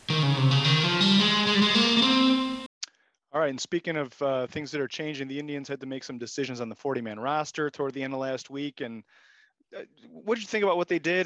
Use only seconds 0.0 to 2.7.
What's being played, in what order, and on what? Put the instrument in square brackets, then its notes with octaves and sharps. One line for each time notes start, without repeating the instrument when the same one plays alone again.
[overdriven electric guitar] D#3
C#3
C3
C#3
D#3
F3
G3
G#3
G#3
G3
G#3
A#3
A#3
C4